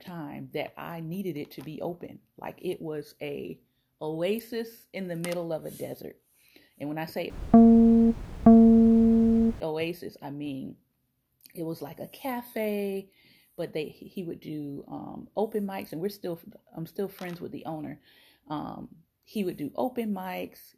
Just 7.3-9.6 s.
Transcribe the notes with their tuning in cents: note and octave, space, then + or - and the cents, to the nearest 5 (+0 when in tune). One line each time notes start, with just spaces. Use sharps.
A#3 -30
A#3 -45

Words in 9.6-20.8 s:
oasis, I mean it was like a cafe, but they he would do um, open mics, and we're still I'm still friends with the owner. Um, he would do open mics,